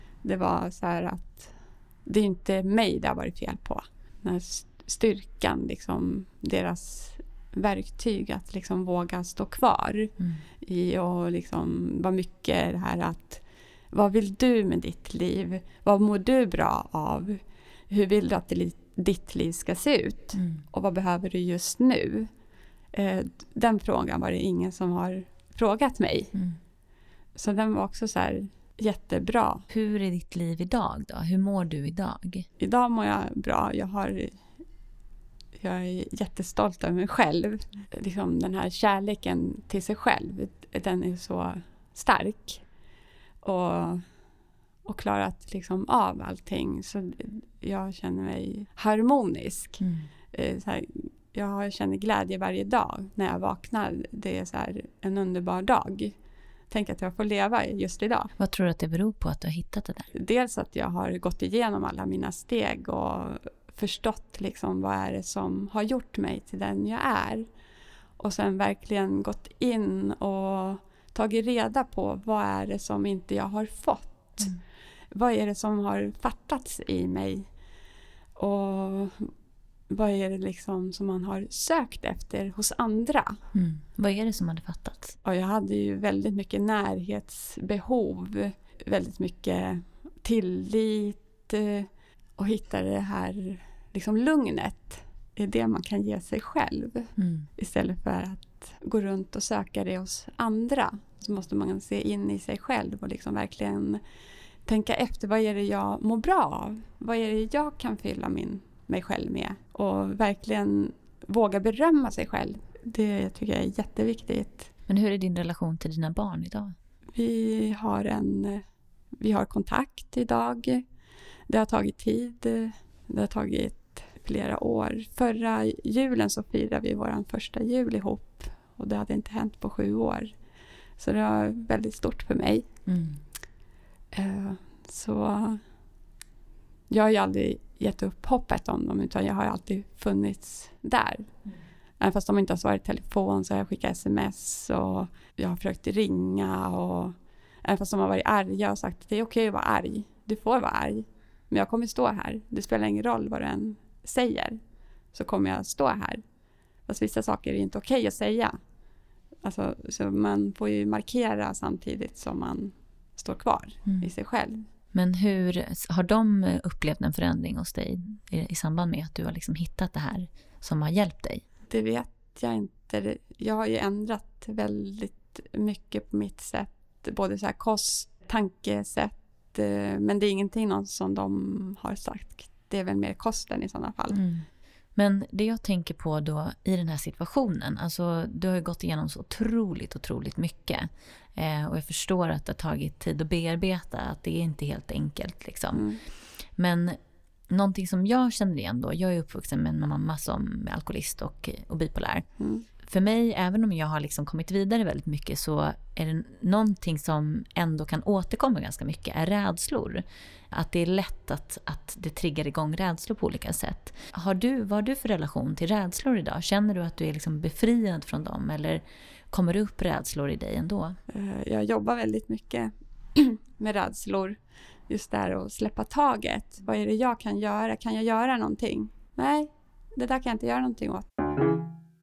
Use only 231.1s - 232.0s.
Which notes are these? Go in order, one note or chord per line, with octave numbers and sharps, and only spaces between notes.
D2
C#3 E3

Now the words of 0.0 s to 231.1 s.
Det var så här att det är inte mig det har varit fel på. Den här styrkan, liksom, deras verktyg att liksom våga stå kvar mm. i och liksom vad mycket det här att vad vill du med ditt liv? Vad mår du bra av? Hur vill du att ditt liv ska se ut? Mm. Och vad behöver du just nu? Eh, den frågan var det ingen som har frågat mig. Mm. Så den var också så här jättebra. Hur är ditt liv idag då? Hur mår du idag? Idag mår jag bra. Jag, har, jag är jättestolt över mig själv. Liksom den här kärleken till sig själv, den är så stark. Och, och klarat liksom av allting. Så jag känner mig harmonisk. Mm. Eh, så här, jag känner glädje varje dag när jag vaknar. Det är så en underbar dag. Tänk att jag får leva just idag. Vad tror du att det beror på att du har hittat det där? Dels att jag har gått igenom alla mina steg och förstått liksom vad är det som har gjort mig till den jag är. Och sen verkligen gått in och tagit reda på vad är det som inte jag har fått. Mm. Vad är det som har fattats i mig? Och vad är det liksom som man har sökt efter hos andra? Mm. Vad är det som hade fattats? Och jag hade ju väldigt mycket närhetsbehov, väldigt mycket tillit eh, och hitta det här liksom lugnet i det man kan ge sig själv. Mm. Istället för att gå runt och söka det hos andra så måste man se in i sig själv och liksom verkligen tänka efter. Vad är det jag mår bra av? Vad är det jag kan fylla min mig själv med. Och verkligen våga berömma sig själv. Det tycker jag är jätteviktigt. Men hur är din relation till dina barn idag? Vi har, en, vi har kontakt idag. Det har tagit tid. Det har tagit flera år. Förra julen så firade vi vår första jul ihop. Och det hade inte hänt på sju år. Så det var väldigt stort för mig. Mm. Eh, så jag har ju aldrig gett upp hoppet om dem utan jag har alltid funnits där. Mm. Även fast de inte har svarat i telefon så har jag skickat sms och jag har försökt ringa och även fast de har varit arga och sagt att det är okej att vara arg. Du får vara arg. Men jag kommer stå här. Det spelar ingen roll vad du än säger. Så kommer jag stå här. Fast vissa saker är inte okej att säga. Alltså, så man får ju markera samtidigt som man står kvar mm. i sig själv. Men hur har de upplevt en förändring hos dig i, i samband med att du har liksom hittat det här som har hjälpt dig? Det vet jag inte. Jag har ju ändrat väldigt mycket på mitt sätt. Både så här kost, tankesätt. Eh, men det är ingenting någon som de har sagt. Det är väl mer kosten i sådana fall. Mm. Men det jag tänker på då i den här situationen, alltså du har ju gått igenom så otroligt, otroligt mycket. Eh, och jag förstår att det har tagit tid att bearbeta, att det är inte helt enkelt liksom. Mm. Men någonting som jag känner igen då, jag är uppvuxen med en mamma som är alkoholist och, och bipolär. Mm. För mig, även om jag har liksom kommit vidare väldigt mycket, så är det någonting som ändå kan återkomma ganska mycket, är rädslor. Att det är lätt att, att det triggar igång rädslor på olika sätt. Har du, vad har du för relation till rädslor idag? Känner du att du är liksom befriad från dem eller kommer det upp rädslor i dig ändå? Eh, Jag jobbar väldigt mycket med rädslor. Just där att släppa taget. Vad är det jag kan göra? Kan jag göra någonting? Nej, det där kan jag inte göra någonting åt.